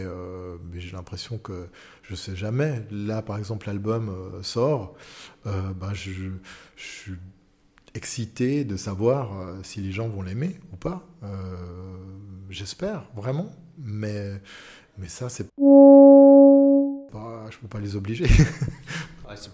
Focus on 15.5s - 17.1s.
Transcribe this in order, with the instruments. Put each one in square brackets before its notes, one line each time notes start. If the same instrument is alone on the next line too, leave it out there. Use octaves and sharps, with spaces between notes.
[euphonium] C#4